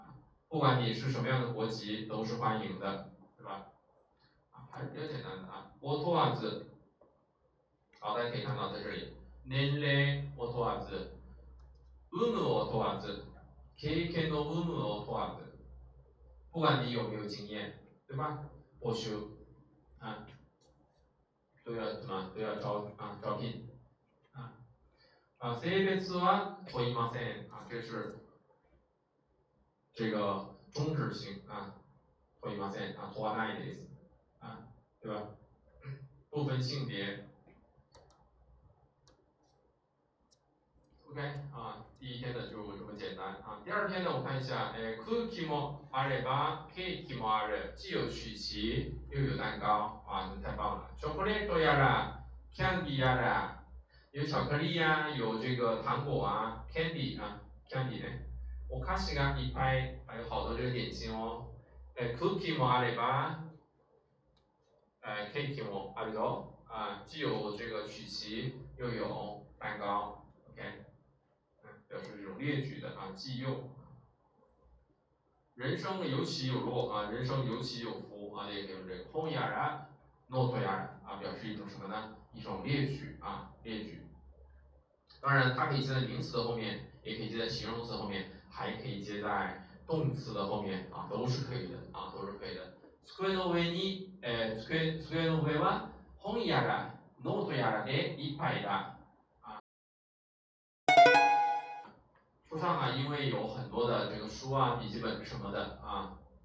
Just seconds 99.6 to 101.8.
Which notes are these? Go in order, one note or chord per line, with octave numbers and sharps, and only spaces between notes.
F#5
F5
B4
G#5